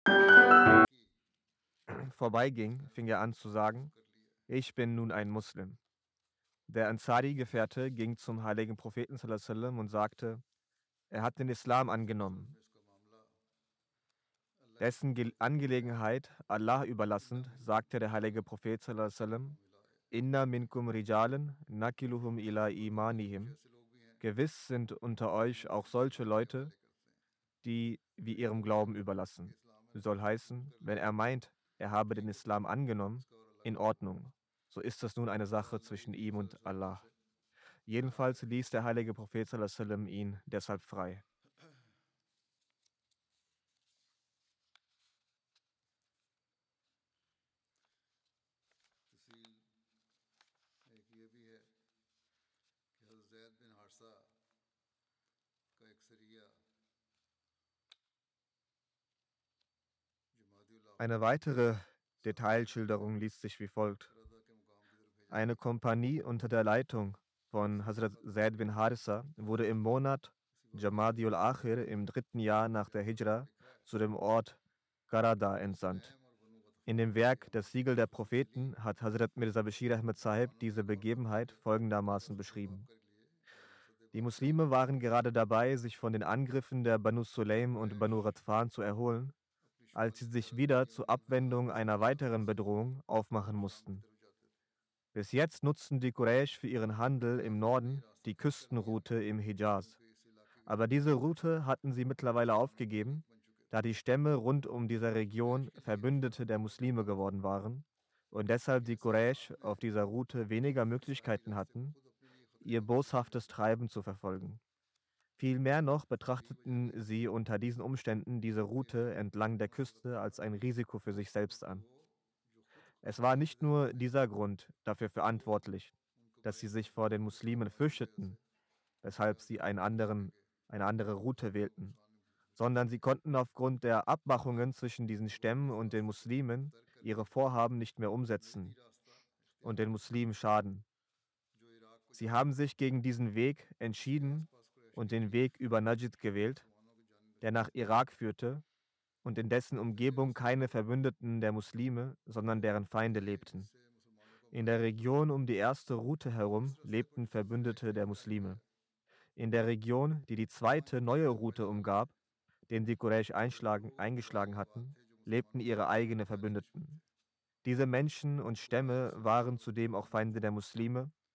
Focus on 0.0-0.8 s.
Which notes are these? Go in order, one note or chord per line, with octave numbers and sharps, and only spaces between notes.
G3 G6
F#6
B3
E6
A2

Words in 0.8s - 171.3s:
vorbeiging, fing er an zu sagen, ich bin nun ein Muslim. Der Ansari-Gefährte ging zum heiligen Propheten und sagte, er hat den Islam angenommen. Dessen Ge Angelegenheit Allah überlassend, sagte der heilige Prophet Inna minkum rijalen nakiluhum ila imanihim. Gewiss sind unter euch auch solche Leute, die wie ihrem Glauben überlassen. Soll heißen, wenn er meint, er habe den Islam angenommen, in Ordnung. So ist das nun eine Sache zwischen ihm und Allah. Jedenfalls ließ der heilige Prophet sallam, ihn deshalb frei. Eine weitere Detailschilderung liest sich wie folgt. Eine Kompanie unter der Leitung von Hazrat Zaid bin Harissa wurde im Monat Jamadiul Akhir im dritten Jahr nach der Hijra zu dem Ort Karada entsandt. In dem Werk Das Siegel der Propheten hat Hazrat Mirza Bashir Ahmed Sahib diese Begebenheit folgendermaßen beschrieben. Die Muslime waren gerade dabei, sich von den Angriffen der Banu Sulaim und Banu Radfan zu erholen als sie sich wieder zur Abwendung einer weiteren Bedrohung aufmachen mussten. Bis jetzt nutzten die Quraysh für ihren Handel im Norden die Küstenroute im Hijaz. Aber diese Route hatten sie mittlerweile aufgegeben, da die Stämme rund um diese Region Verbündete der Muslime geworden waren und deshalb die Quraysh auf dieser Route weniger Möglichkeiten hatten, ihr boshaftes Treiben zu verfolgen. Vielmehr noch betrachteten sie unter diesen Umständen diese Route entlang der Küste als ein Risiko für sich selbst an. Es war nicht nur dieser Grund dafür verantwortlich, dass sie sich vor den Muslimen fürchteten, weshalb sie anderen, eine andere Route wählten, sondern sie konnten aufgrund der Abmachungen zwischen diesen Stämmen und den Muslimen ihre Vorhaben nicht mehr umsetzen und den Muslimen schaden. Sie haben sich gegen diesen Weg entschieden und den Weg über Najd gewählt, der nach Irak führte und in dessen Umgebung keine Verbündeten der Muslime, sondern deren Feinde lebten. In der Region um die erste Route herum lebten Verbündete der Muslime. In der Region, die die zweite neue Route umgab, den die Quraysh eingeschlagen hatten, lebten ihre eigenen Verbündeten. Diese Menschen und Stämme waren zudem auch Feinde der Muslime,